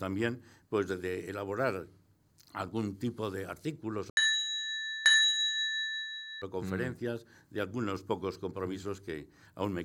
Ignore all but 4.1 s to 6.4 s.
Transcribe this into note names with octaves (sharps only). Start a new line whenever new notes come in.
A6
A6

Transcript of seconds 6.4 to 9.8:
o conferencias mm. de algunos pocos compromisos que aún me